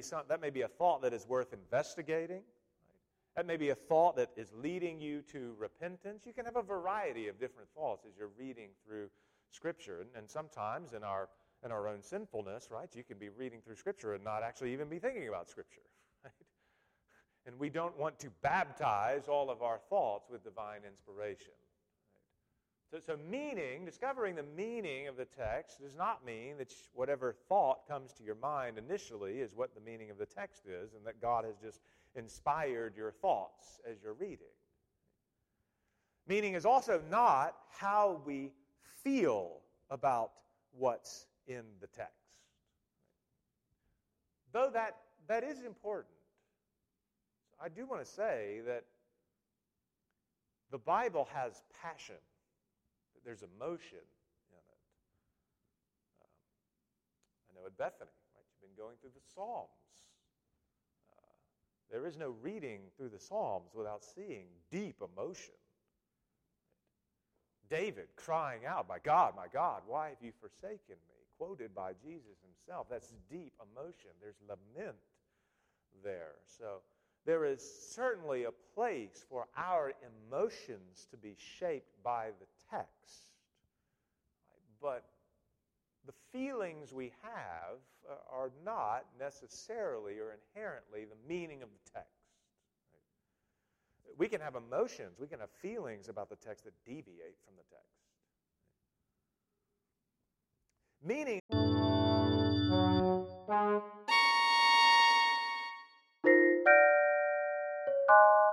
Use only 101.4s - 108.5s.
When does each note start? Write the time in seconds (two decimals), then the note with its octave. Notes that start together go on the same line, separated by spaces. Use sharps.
101.52 F#2 A2 E3 G3 A3 D4
102.69 F#3
103.48 G#3
104.08 A#5 C#6
106.24 D#4 F4 A#4 C5 A#6 C7
106.66 D5 F#5 F6 G6 A#6 D7
107.87 C#5
108.08 D#5 G#5 C6 D6 F#6